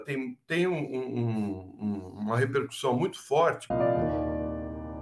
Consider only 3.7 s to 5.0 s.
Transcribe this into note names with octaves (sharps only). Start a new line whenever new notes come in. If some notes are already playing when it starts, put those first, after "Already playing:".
Already playing: C2 A#2 F3 D#5 F5
D5
D#2
D#3